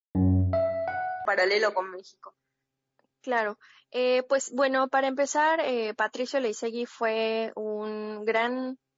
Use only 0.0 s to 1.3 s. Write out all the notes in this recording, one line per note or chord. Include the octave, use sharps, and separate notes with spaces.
F#2
E5
F#5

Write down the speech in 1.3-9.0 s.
paralelo con México. Claro, eh, pues bueno, para empezar, eh, Patricio Leisegui fue un gran